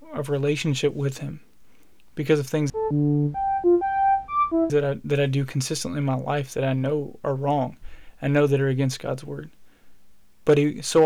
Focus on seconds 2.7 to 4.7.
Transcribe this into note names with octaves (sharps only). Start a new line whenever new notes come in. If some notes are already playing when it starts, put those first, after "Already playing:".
A4
D3
G5
F4
G5
D6
E4